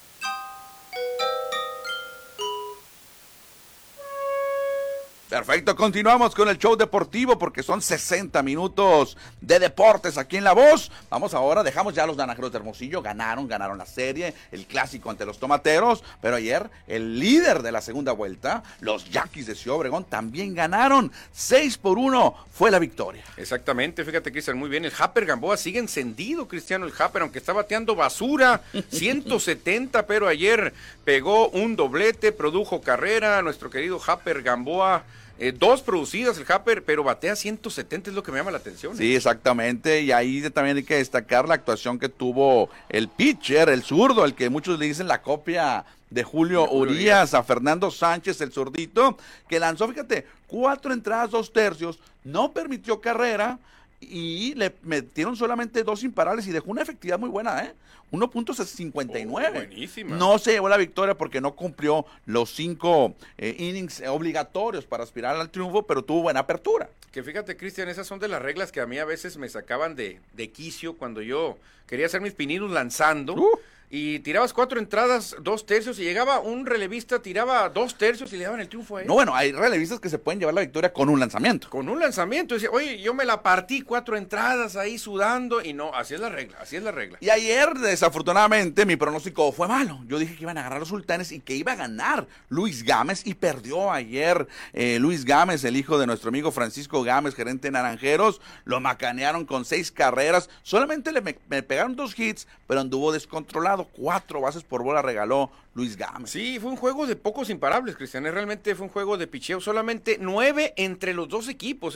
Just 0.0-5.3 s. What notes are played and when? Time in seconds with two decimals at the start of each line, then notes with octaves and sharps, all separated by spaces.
0.21 G5 C6 D#6 G6 E7
0.93 B4 F#5
1.19 C5 D#5 G5 E6
1.52 D6 D#6 A#6 D7
1.85 F6 C7 G7
2.39 G#4 B5
4.00 C#5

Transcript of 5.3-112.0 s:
Perfecto, continuamos con el show deportivo porque son 60 minutos de deportes aquí en La Voz. Vamos ahora, dejamos ya los naranjeros de Hermosillo, ganaron, ganaron la serie, el clásico ante los tomateros, pero ayer el líder de la segunda vuelta, los Yaquis de Ciudad Obregón, también ganaron. 6 por 1 fue la victoria. Exactamente, fíjate, Cristian, muy bien. El Happer Gamboa sigue encendido, Cristiano, el Happer, aunque está bateando basura, 170, pero ayer pegó un doblete, produjo carrera, nuestro querido Happer Gamboa. eh, dos producidas el Happer, pero batea 170 es lo que me llama la atención. ¿eh? Sí, exactamente. Y ahí también hay que destacar la actuación que tuvo el pitcher, el zurdo, el que muchos le dicen la copia de Julio, De Julio Urias a Fernando Sánchez, el zurdito, que lanzó, fíjate, cuatro entradas, dos tercios, no permitió carrera y le metieron solamente dos imparables y dejó una efectividad muy buena, ¿eh? 1.59. Oh, buenísima. No se llevó la victoria porque no cumplió los cinco eh, innings obligatorios para aspirar al triunfo, pero tuvo buena apertura. Que fíjate, Cristian, esas son de las reglas que a mí a veces me sacaban de, de quicio cuando yo quería hacer mis pininos lanzando. Uh. Y tirabas cuatro entradas, dos tercios, y llegaba un relevista, tiraba dos tercios y le daban el triunfo a él. No, bueno, hay relevistas que se pueden llevar la victoria con un lanzamiento. Con un lanzamiento, dice, oye, yo me la partí cuatro entradas ahí sudando, y no, así es la regla, así es la regla. Y ayer, desafortunadamente, mi pronóstico fue malo. Yo dije que iban a agarrar los sultanes y que iba a ganar Luis Gámez y perdió ayer eh, Luis Gámez, el hijo de nuestro amigo Francisco Gámez, gerente de Naranjeros. Lo macanearon con seis carreras. Solamente le me, me pegaron dos hits, pero anduvo descontrolado. Cuatro bases por bola regaló Luis Gámez. Sí, fue un juego de pocos imparables, Cristian. Realmente fue un juego de picheo. Solamente nueve entre los dos equipos.